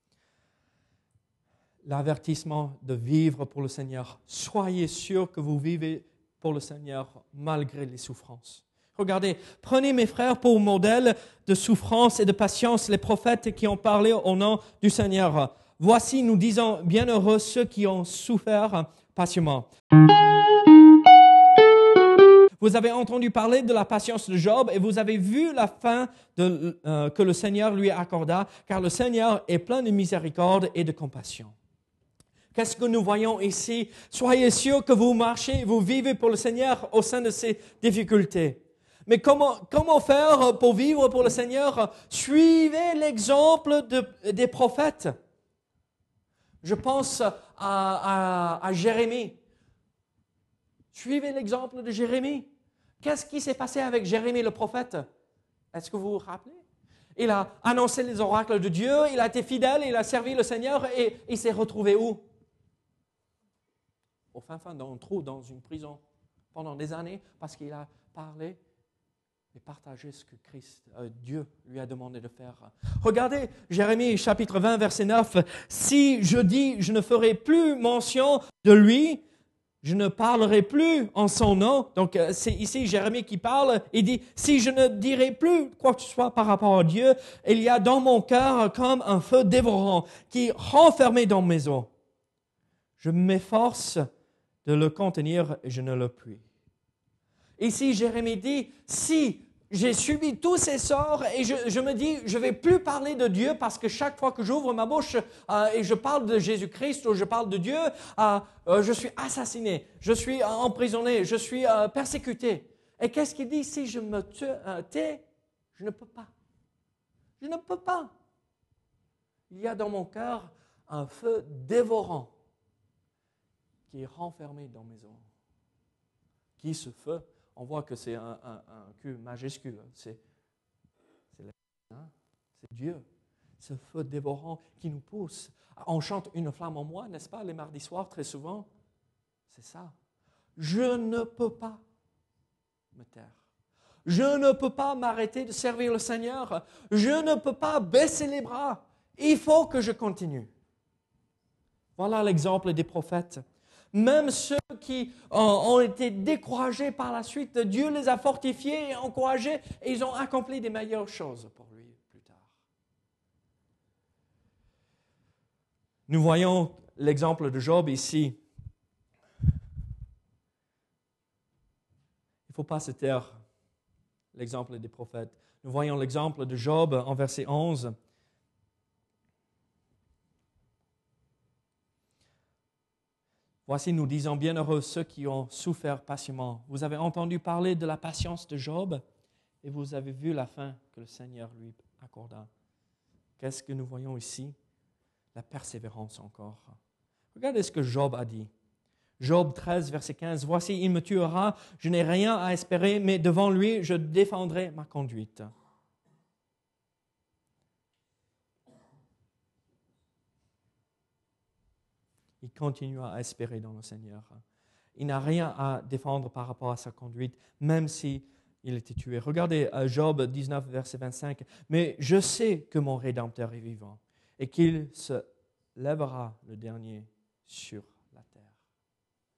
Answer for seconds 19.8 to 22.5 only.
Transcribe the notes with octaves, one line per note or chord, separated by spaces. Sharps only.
D#3
G#4
D#4
F#5
A4
F#4
G4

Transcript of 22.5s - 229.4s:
Vous avez entendu parler de la patience de Job et vous avez vu la fin euh, que le Seigneur lui accorda, car le Seigneur est plein de miséricorde et de compassion. Qu'est-ce que nous voyons ici? Soyez sûrs que vous marchez, vous vivez pour le Seigneur au sein de ces difficultés. Mais comment, faire pour vivre pour le Seigneur? Suivez l'exemple de, des prophètes. Je pense à, à, à Jérémie. Suivez l'exemple de Jérémie. Qu'est-ce qui s'est passé avec Jérémie le prophète? Est-ce que vous vous rappelez? Il a annoncé les oracles de Dieu, il a été fidèle, il a servi le Seigneur et il s'est retrouvé où? Au fin fond d'un trou, dans une prison, pendant des années, parce qu'il a parlé et partagé ce que Christ, euh, Dieu lui a demandé de faire. Regardez Jérémie chapitre 20, verset 9. Si je dis, je ne ferai plus mention de lui, je ne parlerai plus en son nom. Donc euh, c'est ici Jérémie qui parle. Il dit, si je ne dirai plus quoi que ce soit par rapport à Dieu, il y a dans mon cœur comme un feu dévorant qui est renfermé dans mes os. Je m'efforce de le contenir et je ne le puis. Ici Jérémie dit, si j'ai subi tous ces sorts et je, me dis, je vais plus parler de Dieu parce que chaque fois que j'ouvre ma bouche euh, et je parle de Jésus-Christ ou je parle de Dieu, euh, euh, je suis assassiné, je suis emprisonné, je suis persécuté. Et qu'est-ce qu'il dit? Si je me tais, je ne peux pas. Je ne peux pas. Il y a dans mon cœur un feu dévorant qui est renfermé dans mes os. Qui ce feu? On voit que c'est un, un, majuscule. C'est Dieu, ce feu dévorant qui nous pousse. On chante une flamme en moi, n'est-ce pas, les mardis soirs, très souvent? C'est ça. Je ne peux pas me taire. Je ne peux pas m'arrêter de servir le Seigneur. Je ne peux pas baisser les bras. Il faut que je continue. Voilà l'exemple des prophètes. Même ceux qui ont été découragés par la suite, Dieu les a fortifiés et encouragés et ils ont accompli des meilleures choses pour lui plus tard. Nous voyons l'exemple de Job ici. Il ne faut pas se taire, l'exemple des prophètes. Nous voyons l'exemple de Job en verset 11. Voici, nous disons bienheureux ceux qui ont souffert patiemment. Vous avez entendu parler de la patience de Job et vous avez vu la fin que le Seigneur lui accorda. Qu'est-ce que nous voyons ici? La persévérance encore. Regardez ce que Job a dit. Job 13, verset 15. Voici, il me tuera, je n'ai rien à espérer, mais devant lui, je défendrai ma conduite. Il continue à espérer dans le Seigneur. Il n'a rien à défendre par rapport à sa conduite, même si il était tué. Regardez euh, Job 19, verset 25. Mais je sais que mon Rédempteur est vivant et qu'il se lèvera le dernier sur la terre.